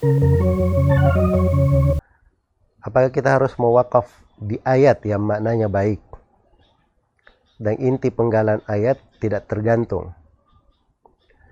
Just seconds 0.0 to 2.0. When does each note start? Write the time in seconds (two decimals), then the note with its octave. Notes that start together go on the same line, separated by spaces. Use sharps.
0.02 C#3 A#4
0.22 F2 A#4
0.40 F#3 C#5
0.59 F2
0.77 C#3
0.89 A5
0.96 F2 F#5
1.06 F5
1.15 F#3 D#5
1.33 F2 C#5
1.52 C#3
1.71 D#2